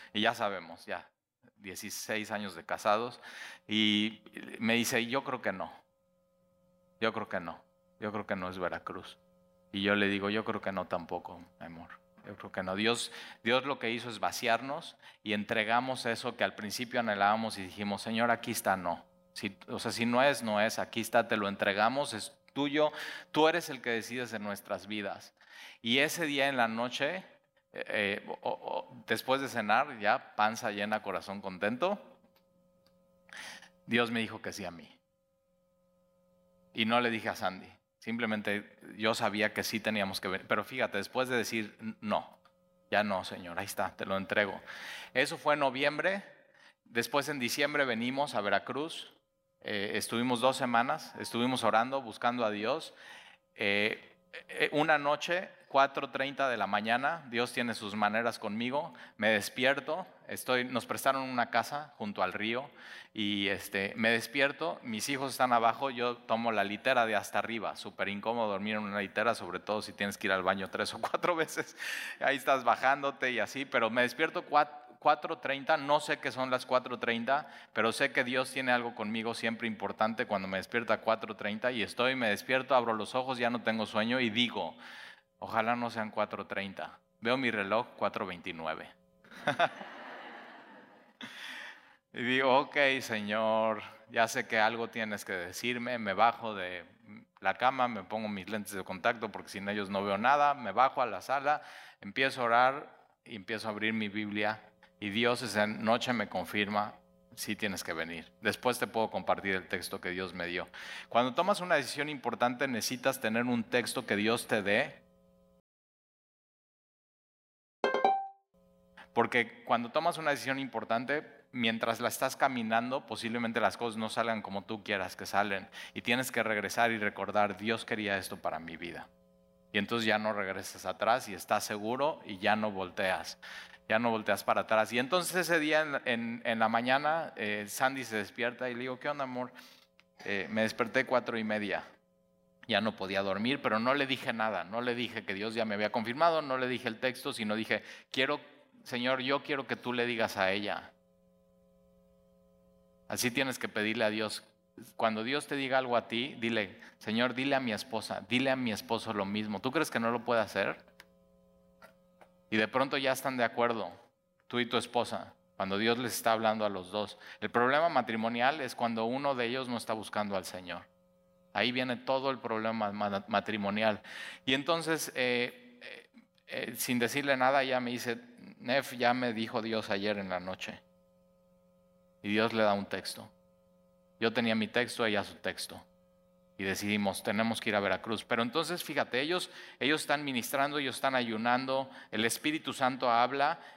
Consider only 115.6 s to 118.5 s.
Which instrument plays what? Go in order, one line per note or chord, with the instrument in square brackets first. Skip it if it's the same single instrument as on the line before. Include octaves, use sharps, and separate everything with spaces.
[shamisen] C5
C5
G5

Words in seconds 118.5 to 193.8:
porque cuando tomas una decisión importante, mientras la estás caminando, posiblemente las cosas no salgan como tú quieras que salen. Y tienes que regresar y recordar, Dios quería esto para mi vida. Y entonces ya no regresas atrás y estás seguro y ya no volteas ya no volteas para atrás. Y entonces ese día en, la mañana, eh, Sandy se despierta y le digo, ¿qué onda, amor? Eh, me desperté cuatro y media. Ya no podía dormir, pero no le dije nada. No le dije que Dios ya me había confirmado, no le dije el texto, sino dije, quiero, Señor, yo quiero que tú le digas a ella. Así tienes que pedirle a Dios. Cuando Dios te diga algo a ti, dile, Señor, dile a mi esposa, dile a mi esposo lo mismo. ¿Tú crees que no lo puede hacer? Y de pronto ya están de acuerdo, tú y tu esposa, cuando Dios les está hablando a los dos. El problema matrimonial es cuando uno de ellos no está buscando al Señor. Ahí viene todo el problema matrimonial. Y entonces, eh, eh, eh, sin decirle nada, ya me dice, Nef, ya me dijo Dios ayer en la noche. Y Dios le da un texto. Yo tenía mi texto, ella su texto y decidimos, tenemos que ir a Veracruz. Pero entonces, fíjate, ellos, ellos están ministrando, ellos están ayunando, el Espíritu Santo habla.